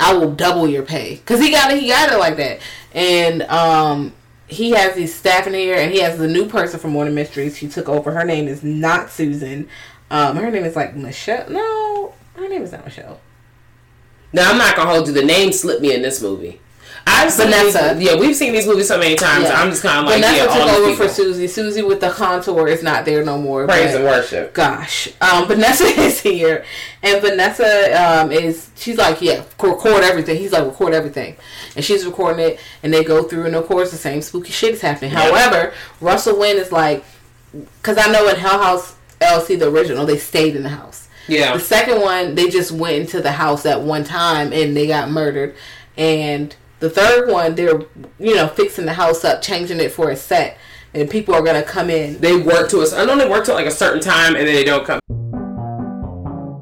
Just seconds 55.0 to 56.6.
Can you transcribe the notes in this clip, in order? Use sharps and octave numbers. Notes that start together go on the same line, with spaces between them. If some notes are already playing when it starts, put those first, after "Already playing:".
A#2
G3 B3
A#2
G3 B3
F2
C#3 E3 G3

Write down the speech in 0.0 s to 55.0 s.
I will double your pay because he got it. He got it like that. And um, he has these staff in here, and he has the new person from Morning Mysteries. She took over. Her name is not Susan. Um, her name is like Michelle. No, her name is not Michelle. Now I'm not gonna hold you. The name slipped me in this movie. I've seen Vanessa. These, yeah, we've seen these movies so many times. Yeah. I'm just kind of like, Vanessa yeah, took over people. for Susie. Susie with the contour is not there no more. praise and worship. gosh um vanessa is here and vanessa um is she's like yeah record everything he's like record everything and she's recording it and they go through and of course the same spooky shit is happening Yeah. however russell Wynn is like because i know in hell house LLC the original they stayed in the house Yeah, the second one they just went into the house at one time and they got murdered and the third one they're you know fixing the house up changing it for a set and people are gonna come in they work to us. I know they work till like a certain time, and then they don't come.